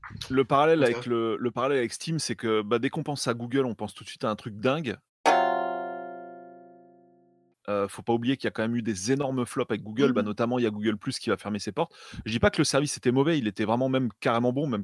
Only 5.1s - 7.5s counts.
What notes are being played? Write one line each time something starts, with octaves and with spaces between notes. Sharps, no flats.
C3 F#3 F4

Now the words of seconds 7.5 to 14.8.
Euh, faut pas oublier qu'il y a quand même eu des énormes flops avec Google, bah, mmh. notamment il y a Google Plus qui va fermer ses portes. Je dis pas que le service était mauvais, il était vraiment même carrément bon, même